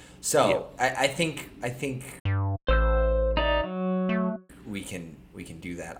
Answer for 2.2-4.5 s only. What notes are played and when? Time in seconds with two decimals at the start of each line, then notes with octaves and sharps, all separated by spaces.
2.25 G2
2.68 A1 C5 E6 G6
3.37 D#4 D5 E5
3.64 F#3
4.09 A3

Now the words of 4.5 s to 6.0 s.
we can we can do that.